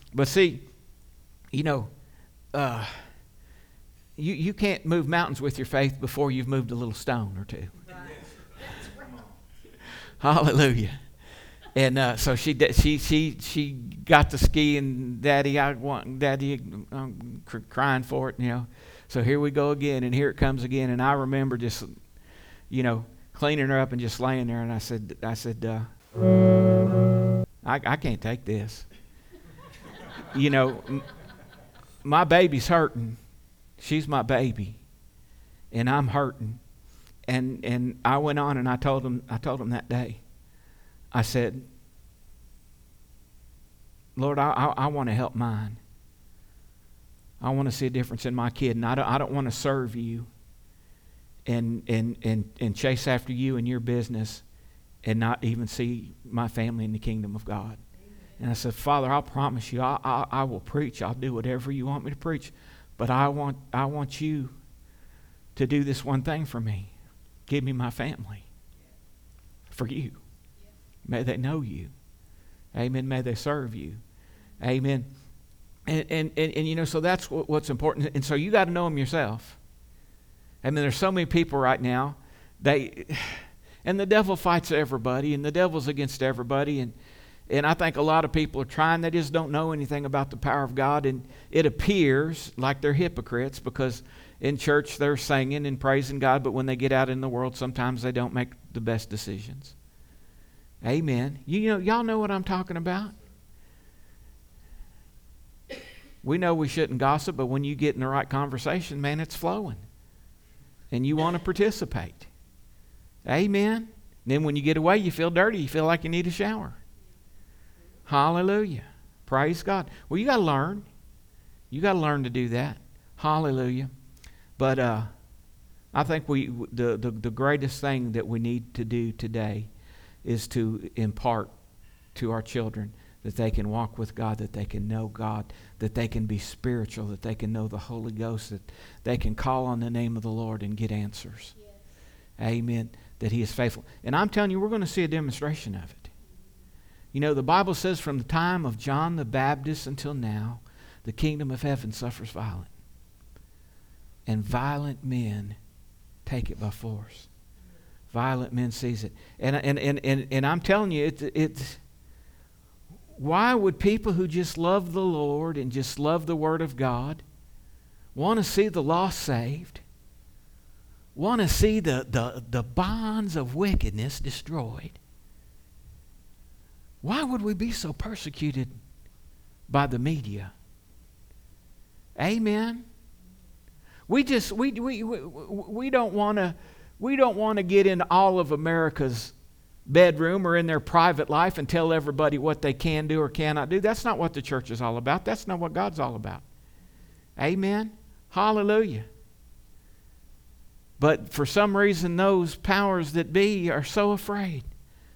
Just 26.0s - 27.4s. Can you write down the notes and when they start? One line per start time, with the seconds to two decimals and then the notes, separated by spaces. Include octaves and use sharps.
26.16 A2 F#3
26.89 A#2 F#3